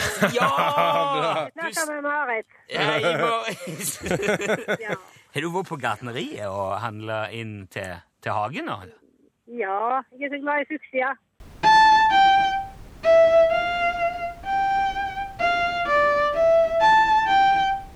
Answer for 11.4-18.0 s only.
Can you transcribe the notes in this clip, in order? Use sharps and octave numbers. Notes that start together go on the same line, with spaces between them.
A5
G5
E5
F5
G5
F5
D5
E5
A5
G5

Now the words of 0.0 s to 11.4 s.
Ja! Jeg snakker med Marit. Ja. Har du vært på gartneriet og handla inn til, til hagen nå? ja, jeg er så glad i fuksia.